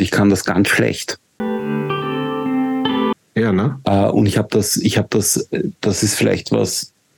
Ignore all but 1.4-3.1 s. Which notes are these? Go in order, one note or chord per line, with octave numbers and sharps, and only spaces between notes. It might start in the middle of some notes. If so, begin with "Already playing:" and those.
Already playing: A3 G4 B4
D3
G4
C4 A4
C4
A4
A3 G4 B4